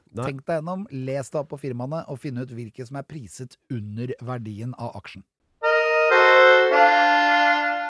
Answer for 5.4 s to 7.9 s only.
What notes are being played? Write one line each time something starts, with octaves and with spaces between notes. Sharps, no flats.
A#4 D#5
F#4 A4 C5
D4 F4